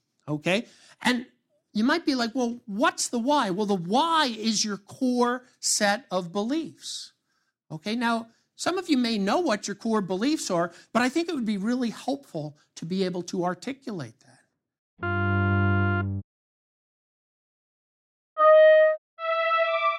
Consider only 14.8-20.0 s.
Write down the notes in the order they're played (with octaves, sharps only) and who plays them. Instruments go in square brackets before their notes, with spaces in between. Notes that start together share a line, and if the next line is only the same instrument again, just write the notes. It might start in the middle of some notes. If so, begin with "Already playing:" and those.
[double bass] G2 [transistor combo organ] F4
[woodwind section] D#5
[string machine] E5
D6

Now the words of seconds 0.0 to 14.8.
Okay? And you might be like, well, what's the why? Well, the why is your core set of beliefs. Okay, now, some of you may know what your core beliefs are, but I think it would be really helpful to be able to articulate that.